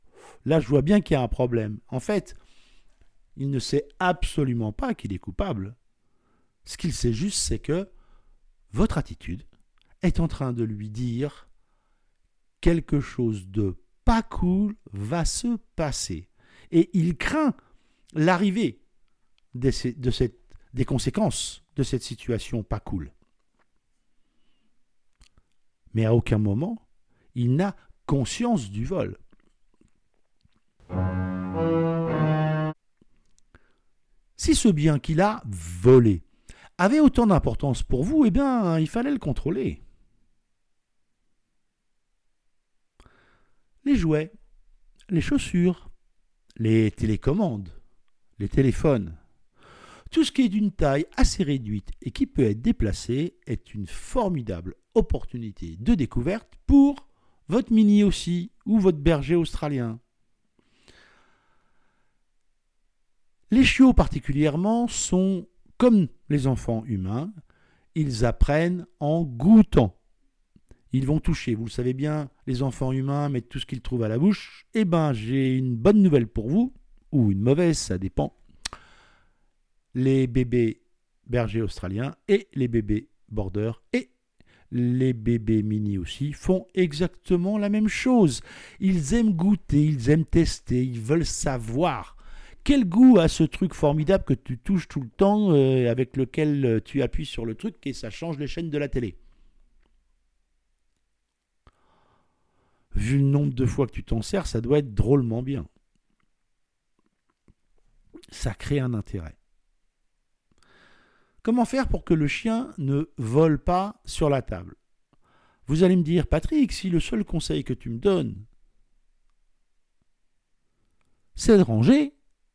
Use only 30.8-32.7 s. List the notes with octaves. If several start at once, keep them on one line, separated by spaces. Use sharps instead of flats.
F#2
E3
D#3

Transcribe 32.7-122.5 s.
Si ce bien qu'il a volé avait autant d'importance pour vous, eh bien, il fallait le contrôler. Les jouets, les chaussures, les télécommandes, les téléphones. Tout ce qui est d'une taille assez réduite et qui peut être déplacé est une formidable opportunité de découverte pour votre mini aussi ou votre berger australien. Les chiots particulièrement sont comme les enfants humains, ils apprennent en goûtant ils vont toucher. Vous le savez bien, les enfants humains mettent tout ce qu'ils trouvent à la bouche. Eh ben, j'ai une bonne nouvelle pour vous, ou une mauvaise, ça dépend. Les bébés bergers australiens et les bébés border et les bébés mini aussi font exactement la même chose. Ils aiment goûter, ils aiment tester, ils veulent savoir. Quel goût a ce truc formidable que tu touches tout le temps, euh, avec lequel euh, tu appuies sur le truc et ça change les chaînes de la télé? Vu le nombre de fois que tu t'en sers, ça doit être drôlement bien. Ça crée un intérêt. Comment faire pour que le chien ne vole pas sur la table? Vous allez me dire, Patrick, si le seul conseil que tu me donnes, c'est de ranger,